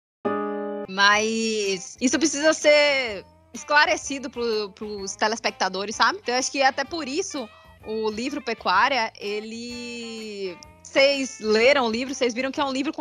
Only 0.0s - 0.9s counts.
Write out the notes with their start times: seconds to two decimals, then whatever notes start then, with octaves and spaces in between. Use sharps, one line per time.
0.25 G#3 D4 D5 D#6